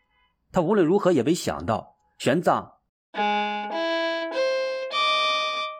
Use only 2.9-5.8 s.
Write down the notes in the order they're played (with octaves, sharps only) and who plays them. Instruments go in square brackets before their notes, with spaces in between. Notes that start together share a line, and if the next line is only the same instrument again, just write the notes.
[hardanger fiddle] G#3
E4
C5
D#5 D6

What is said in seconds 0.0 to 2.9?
他无论如何也没想到，玄奘。